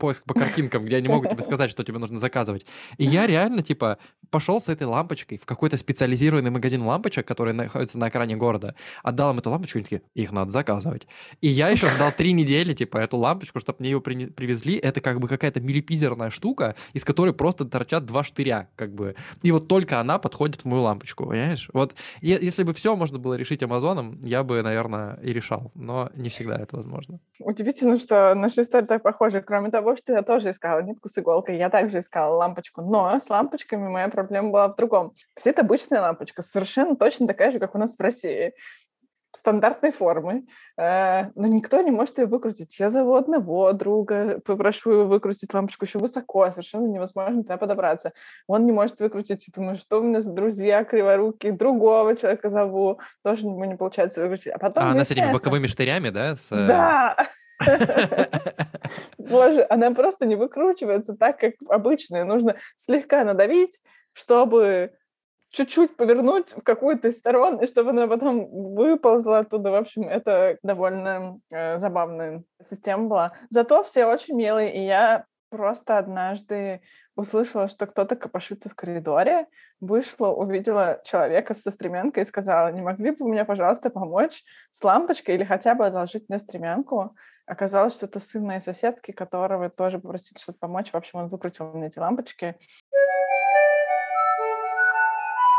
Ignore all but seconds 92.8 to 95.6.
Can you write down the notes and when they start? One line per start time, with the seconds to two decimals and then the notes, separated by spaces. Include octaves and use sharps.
92.93 C#5
93.07 F#5
93.27 G5
93.53 D5
93.87 F#5
94.15 E6
94.38 A4
94.62 F#5
94.76 F#6
94.92 A5
95.16 G#5
95.36 B5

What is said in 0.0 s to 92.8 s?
поиск по картинкам, где они могут тебе сказать, что тебе нужно заказывать. И я реально, типа, пошел с этой лампочкой в какой-то специализированный магазин лампочек, который находится на экране города, отдал им эту лампочку, и такие, их надо заказывать. И я еще ждал три недели, типа, эту лампочку, чтобы мне ее при... привезли. Это как бы какая-то милипизерная штука, из которой просто торчат два штыря, как бы. И вот только она подходит в мою лампочку, понимаешь? Вот если бы все можно было решить Амазоном, я бы, наверное, и решал, но не всегда это возможно. Удивительно, что наша история так похожа. Кроме того, что я тоже искала нитку с иголкой, я также искала лампочку. Но с лампочками моя проблема была в другом. Все это обычная лампочка, совершенно точно такая же, как у нас в России стандартной формы, э, но никто не может ее выкрутить. Я зову одного друга, попрошу его выкрутить лампочку еще высоко, совершенно невозможно туда подобраться. Он не может выкрутить, и думаю, что у меня за друзья криворукие, другого человека зову, тоже ему не получается выкрутить. А, потом а она с этими боковыми штырями, да? С... Э, да! Боже, она просто не выкручивается так, как обычная. Нужно слегка надавить, чтобы чуть-чуть повернуть в какую-то из сторон, и чтобы она потом выползла оттуда. В общем, это довольно э, забавная система была. Зато все очень милые, и я просто однажды услышала, что кто-то копошится в коридоре, вышла, увидела человека со стремянкой и сказала, не могли бы вы мне, пожалуйста, помочь с лампочкой или хотя бы одолжить мне стремянку? Оказалось, что это сын моей соседки, которого тоже попросили что-то помочь. В общем, он выкрутил мне эти лампочки,